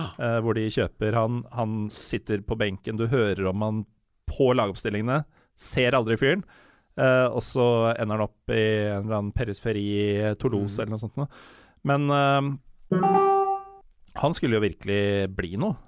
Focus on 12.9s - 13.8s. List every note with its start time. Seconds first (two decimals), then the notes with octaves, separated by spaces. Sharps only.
12.92 F#3
13.03 G4
13.14 G4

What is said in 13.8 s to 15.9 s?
han skulle jo virkelig bli noe.